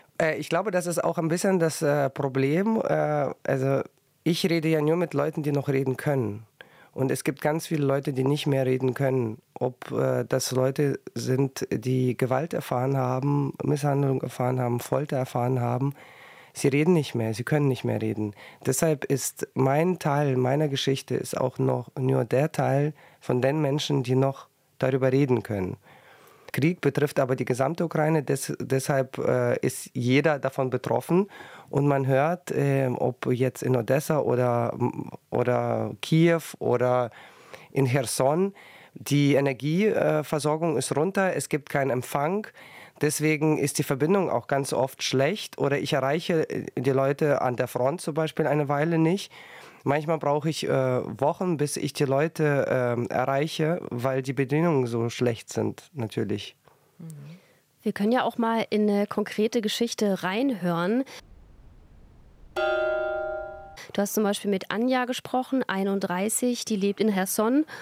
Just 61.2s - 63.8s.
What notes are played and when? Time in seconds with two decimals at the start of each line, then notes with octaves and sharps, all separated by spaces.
62.56 F4 F#4 D5 D#5 G5 F6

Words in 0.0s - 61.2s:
Äh, ich glaube, das ist auch ein bisschen das äh, Problem. Äh, also ich rede ja nur mit Leuten, die noch reden können. Und es gibt ganz viele Leute, die nicht mehr reden können. Ob äh, das Leute sind, die Gewalt erfahren haben, Misshandlung erfahren haben, Folter erfahren haben. Sie reden nicht mehr, sie können nicht mehr reden. Deshalb ist mein Teil meiner Geschichte ist auch noch nur der Teil von den Menschen, die noch darüber reden können. Krieg betrifft aber die gesamte Ukraine, des, deshalb äh, ist jeder davon betroffen. Und man hört, äh, ob jetzt in Odessa oder, oder Kiew oder in Cherson, die Energieversorgung ist runter, es gibt keinen Empfang. Deswegen ist die Verbindung auch ganz oft schlecht oder ich erreiche die Leute an der Front zum Beispiel eine Weile nicht. Manchmal brauche ich äh, Wochen, bis ich die Leute äh, erreiche, weil die Bedingungen so schlecht sind, natürlich. Mhm. Wir können ja auch mal in eine konkrete Geschichte reinhören.